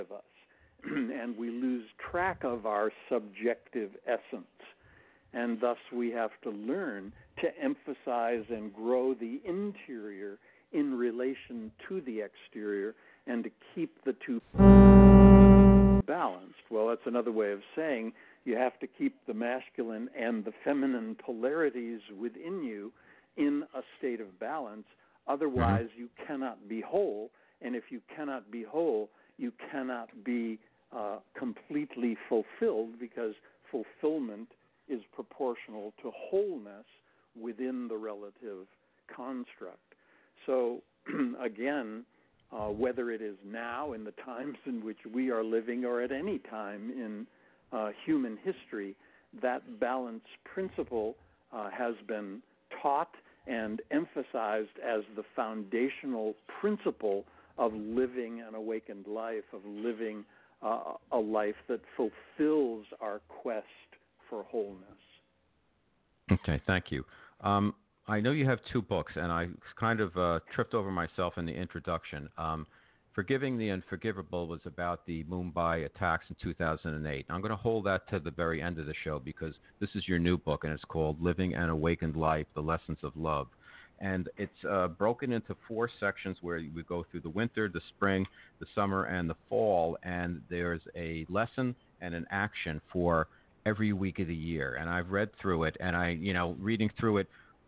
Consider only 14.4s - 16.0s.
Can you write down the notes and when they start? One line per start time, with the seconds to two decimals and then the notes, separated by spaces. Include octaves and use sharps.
14.57 B1 G3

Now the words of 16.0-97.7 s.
balanced. Well, that's another way of saying you have to keep the masculine and the feminine polarities within you in a state of balance Otherwise, mm-hmm. you cannot be whole. And if you cannot be whole, you cannot be uh, completely fulfilled because fulfillment is proportional to wholeness within the relative construct. So, again, uh, whether it is now in the times in which we are living or at any time in uh, human history, that balance principle uh, has been taught and emphasized as the foundational principle of living an awakened life, of living uh, a life that fulfills our quest for wholeness. Okay, thank you. Um, I know you have two books, and I kind of uh, tripped over myself in the introduction. Um, Forgiving the Unforgivable was about the Mumbai attacks in 2008. I'm going to hold that to the very end of the show because this is your new book and it's called Living an Awakened Life The Lessons of Love. And it's uh, broken into four sections where we go through the winter, the spring, the summer, and the fall. And there's a lesson and an action for every week of the year. And I've read through it, and I, you know, reading through it